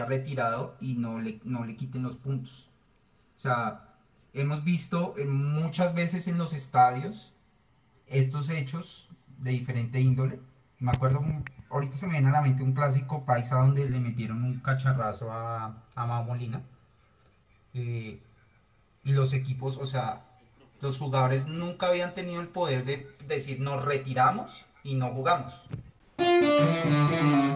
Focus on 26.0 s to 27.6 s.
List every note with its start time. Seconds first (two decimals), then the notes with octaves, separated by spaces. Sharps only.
26.19 F4
26.42 D4
26.59 D3
26.63 E3
26.85 D3
27.08 E3
27.20 D3
27.33 C#3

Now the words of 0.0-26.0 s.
retirado y no le, no le quiten los puntos. O sea, hemos visto muchas veces en los estadios estos hechos de diferente índole. Me acuerdo, ahorita se me viene a la mente un clásico paisa donde le metieron un cacharrazo a, a Mamolina. Eh, y los equipos, o sea, los jugadores nunca habían tenido el poder de decir nos retiramos y no jugamos.